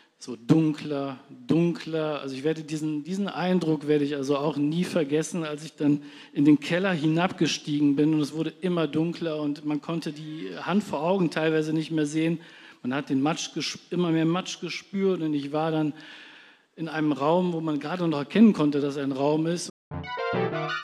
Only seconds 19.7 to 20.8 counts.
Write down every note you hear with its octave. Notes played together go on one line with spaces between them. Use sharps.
F2 D3
F#5 B5
A#4 C5 F5
B2 E3 F#3 E4 G4 A4
D#3 F4 E5 F#5 D6
D6 D#6 F6 F#6 A6 A#6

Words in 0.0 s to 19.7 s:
So dunkler, dunkler. Also ich werde diesen, diesen Eindruck werde ich also auch nie vergessen, als ich dann in den Keller hinabgestiegen bin und es wurde immer dunkler und man konnte die Hand vor Augen teilweise nicht mehr sehen. Man hat den Matsch, immer mehr Matsch gespürt und ich war dann in einem Raum, wo man gerade noch erkennen konnte, dass ein Raum ist.